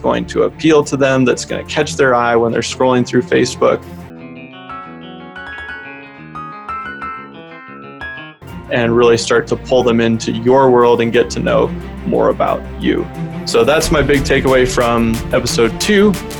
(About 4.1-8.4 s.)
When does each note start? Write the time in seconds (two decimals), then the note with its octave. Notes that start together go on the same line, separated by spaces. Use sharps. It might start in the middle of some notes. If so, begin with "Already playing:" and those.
Already playing: E2
4.21 C3
4.36 C3
4.53 F#3
4.69 C#4 E6
4.86 E2
5.03 F#3
5.20 C#4
5.36 C#4 F#6
5.47 G#6
5.53 C#4
5.58 G#6
5.69 C#4 F#6
5.85 C#3
6.03 G#3
6.18 D#2
6.35 C#4 D#6
6.52 G#3
6.69 C4 E6
6.85 C#2 F#6
7.01 C4 E6
7.17 C#2
7.34 E3
7.51 C4
7.68 C#2
7.84 C#3
8.01 C3 G#6
8.17 D#3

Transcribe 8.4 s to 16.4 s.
and really start to pull them into your world and get to know more about you. So that's my big takeaway from episode two.